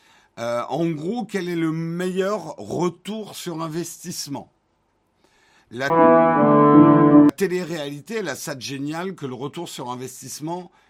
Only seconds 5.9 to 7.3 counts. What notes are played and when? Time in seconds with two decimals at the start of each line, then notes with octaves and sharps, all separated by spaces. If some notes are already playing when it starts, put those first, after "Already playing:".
Already playing: E3 F#4
5.98 B3
6.36 D3 A3
6.74 E3
7.11 D4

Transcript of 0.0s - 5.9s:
Euh, en gros, quel est le meilleur retour sur investissement? La